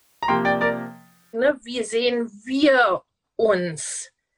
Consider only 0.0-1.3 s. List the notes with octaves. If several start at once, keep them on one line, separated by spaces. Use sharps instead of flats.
A#5
C3 F3 A#3 G5 C6
D5 G5
A#4 D5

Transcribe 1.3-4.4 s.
ne? wie sehen wir uns?